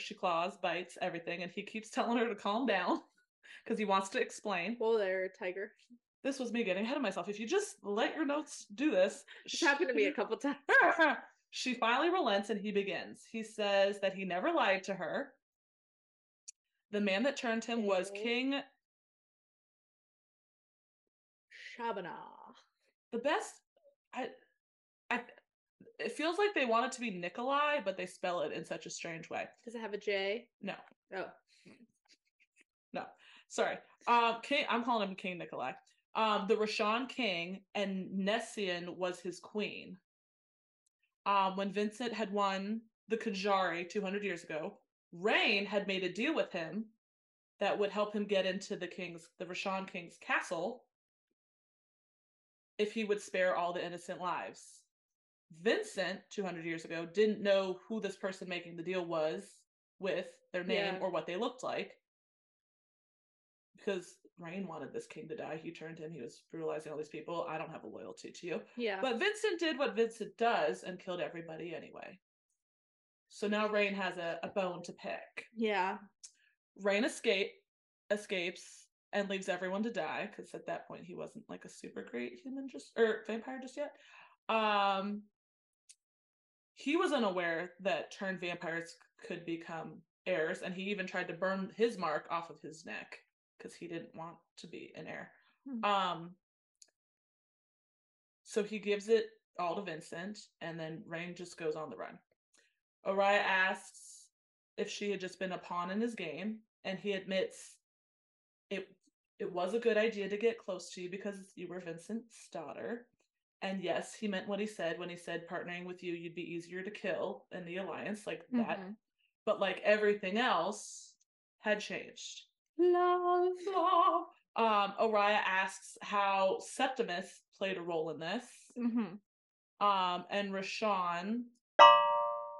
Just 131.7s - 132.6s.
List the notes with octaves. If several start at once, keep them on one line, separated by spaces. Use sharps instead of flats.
D5 F5 A#5 C6 D6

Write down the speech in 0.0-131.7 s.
She claws, bites, everything, and he keeps telling her to calm down because he wants to explain. Whoa there, tiger. This was me getting ahead of myself. If you just let your notes do this. It's happened to me a couple times. she finally relents and he begins. He says that he never lied to her. The man that turned him was King. Shabana. The best. I. I. It feels like they want it to be Nikolai, but they spell it in such a strange way. Does it have a J? No, Oh. no, sorry. Um, King. I'm calling him King Nikolai. Um, the Rishan King and Nessian was his queen. Um, when Vincent had won the Kejari 200 years ago, Raihn had made a deal with him that would help him get into the king's, the Rishan King's castle, if he would spare all the innocent lives. Vincent, 200 years ago, didn't know who this person making the deal was with, their name, Yeah. or what they looked like. Because Raihn wanted this king to die. He turned him, he was brutalizing all these people. I don't have a loyalty to you. Yeah. But Vincent did what Vincent does and killed everybody anyway. So now Raihn has a, a bone to pick. yeah. Raihn escape escapes and leaves everyone to die because at that point he wasn't like a super great human just or vampire just yet. Um he was unaware that turned vampires could become heirs, and he even tried to burn his mark off of his neck because he didn't want to be an heir. Hmm. Um so he gives it all to Vincent, and then Raihn just goes on the run. Oraya asks if she had just been a pawn in his game, and he admits it it was a good idea to get close to you because you were Vincent's daughter. And yes, he meant what he said when he said partnering with you, you'd be easier to kill in the alliance, like that. Mhm. But like everything else had changed. Love. Love. Um, Oraya asks how Septimus played a role in this. Mm-hmm. Um, and Rishan,